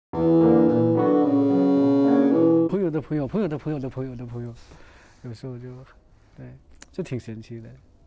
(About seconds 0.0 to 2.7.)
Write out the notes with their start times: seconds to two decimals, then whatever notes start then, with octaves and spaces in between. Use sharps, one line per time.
0.13 E2 E3
0.41 D3 A#3
0.68 A#2 E3
0.95 D3 F#3 B3 F#4
1.22 A#2 C#3
1.50 F#3 B3 F#4
1.77 B2
2.04 A#3 D4 F#4 C#5
2.31 B2 E3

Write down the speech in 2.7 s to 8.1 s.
朋友的朋友，朋友的朋友的朋友的朋友，有时候就对，就挺神奇的。